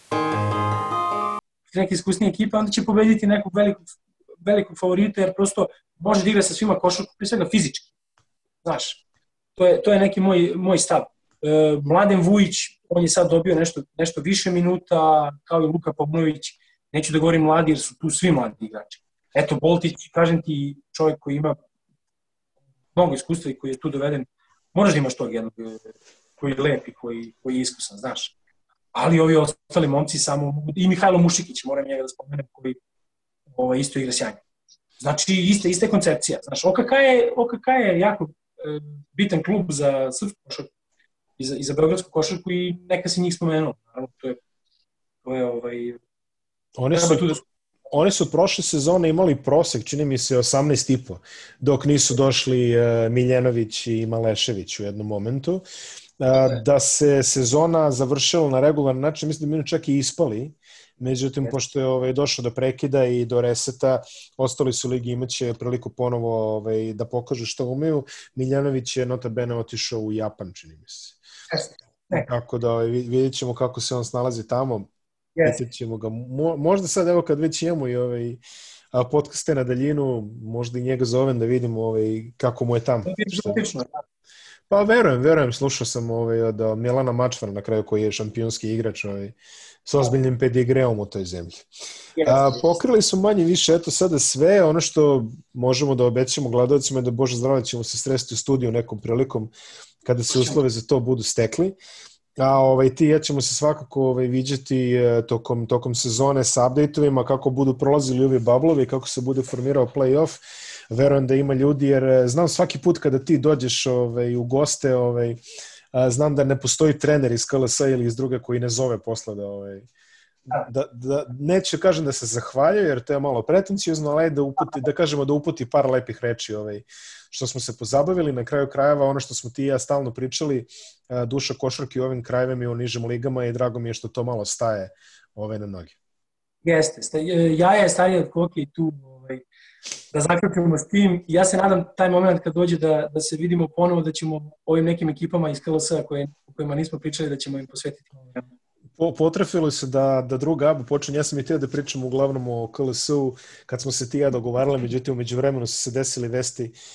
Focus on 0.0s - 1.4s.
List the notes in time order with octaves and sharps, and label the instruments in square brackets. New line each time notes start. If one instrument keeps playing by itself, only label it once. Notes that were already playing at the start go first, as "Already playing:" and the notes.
[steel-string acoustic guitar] D#3 [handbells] G#5 C6
[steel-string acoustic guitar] G#2
[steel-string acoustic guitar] G#2 [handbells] C6 D#6
[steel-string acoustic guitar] D#3
[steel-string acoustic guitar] F4 [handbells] C6 D#6
[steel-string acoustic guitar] G#3
[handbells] D6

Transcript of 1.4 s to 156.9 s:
neke iskusnije ekipe, onda će pobediti nekog velikog, velikog favorita, jer prosto može da igra sa svima košarku, pre svega fizički. Znaš, to je, to je neki moj, moj stav. E, Mladen Vujić, on je sad dobio nešto, nešto više minuta, kao i Luka Pavlović, neću da govorim mladi jer su tu svi mladi igrači. eto, Boltić, kažem ti, čovjek koji ima mnogo iskustva i koji je tu doveden, moraš da imaš tog jednog koji je lep i koji, koji je iskusan, znaš. Ali ovi ostali momci samo, i Mihajlo Mušikić, moram njega da spomenem, koji ovaj, isto igra sjajno. Znači, iste, iste koncepcija. Znaš, OKK je, OKK je jako e, bitan klub za srpsku košarku i za, i za beogradsku košarku i neka si njih spomenuo. Naravno, to je, to je ovaj, Oni su, da... oni su prošle sezone imali prosek, čini mi se 18,5, dok nisu došli uh, Miljenović i Malešević u jednom momentu. Uh, da se sezona završila na regularan način, mislim da mi čak i ispali, Međutim, yes. pošto je ovaj, došlo do prekida i do reseta, ostali su ligi imaće priliku ponovo ovaj, da pokažu što umeju. Miljanović je nota bene otišao u Japan, čini mi se. Yes. Tako da ovaj, vidjet ćemo kako se on snalazi tamo. Yes. ćemo ga. Mo, možda sad, evo kad već imamo i ovaj, a podcaste na daljinu, možda i njega zovem da vidimo ovaj, kako mu je tamo. Da. Pa verujem, verujem, slušao sam ovaj, od Milana Mačvara na kraju koji je šampionski igrač ovaj, s ozbiljnim pedigreom u toj zemlji. A, pokrili smo manje više, eto sada sve, ono što možemo da obećamo gledalcima je da Bože zdravlje ćemo se sresti u studiju nekom prilikom kada se uslove za to budu stekli. A ovaj, ti ja ćemo se svakako ovaj, viđati e, tokom, tokom sezone sa update-ovima, kako budu prolazili ovi bablovi, kako se bude formirao play-off. Verujem da ima ljudi, jer e, znam svaki put kada ti dođeš ovaj, u goste, ovaj, znam da ne postoji trener iz KLS ili iz druge koji ne zove posle da, ovaj, da, da neće kažem da se zahvaljuje jer to je malo pretencijozno, ali da uputi, da kažemo da uputi par lepih reči ovaj, što smo se pozabavili na kraju krajeva, ono što smo ti i ja stalno pričali, duša košarke u ovim krajevima i u nižim ligama i drago mi je što to malo staje ove na noge. Jeste, ja je stariji od Koke i tu ovaj, da zaključimo s tim. Ja se nadam taj moment kad dođe da, da se vidimo ponovo, da ćemo ovim nekim ekipama iz KLS-a koje, kojima nismo pričali, da ćemo im posvetiti po, potrefilo se da, da druga ABA počne, ja sam i teo da pričam uglavnom o KLS-u kad smo se ti ja dogovarali, međutim umeđu vremenu su se desili vesti